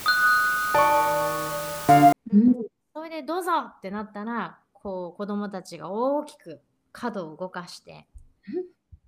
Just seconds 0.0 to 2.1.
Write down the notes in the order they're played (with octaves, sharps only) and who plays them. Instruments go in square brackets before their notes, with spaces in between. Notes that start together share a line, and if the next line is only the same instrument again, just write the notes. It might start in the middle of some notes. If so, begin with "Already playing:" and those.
[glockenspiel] D#6 F#6
[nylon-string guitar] D#3 D5 [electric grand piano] A5 C#6
[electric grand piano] D3 [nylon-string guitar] F#4 [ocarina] F5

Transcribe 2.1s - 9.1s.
うん。それでどうぞってなったらこう子供たちが大きく角を動かして